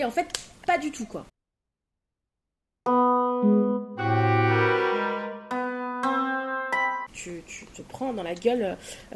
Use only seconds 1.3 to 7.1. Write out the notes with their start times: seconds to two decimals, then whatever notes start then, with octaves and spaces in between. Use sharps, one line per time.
2.86 B3
3.43 G#3
3.98 A2 C4 F#4 G4
4.50 G3 A#4 B4
4.91 G#3
5.51 B3
6.03 C4
6.72 B5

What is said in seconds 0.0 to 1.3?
En fait, pas du tout quoi.